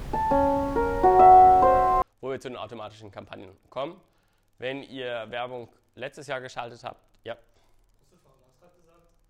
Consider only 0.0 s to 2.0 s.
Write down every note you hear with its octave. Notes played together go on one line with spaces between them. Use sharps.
A5
C#4
A#4
F#4
E5
C5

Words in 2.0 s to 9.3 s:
Wo wir zu den automatischen Kampagnen kommen. Wenn ihr Werbung letztes Jahr geschaltet habt, ja. Frage, du hast gerade gesagt,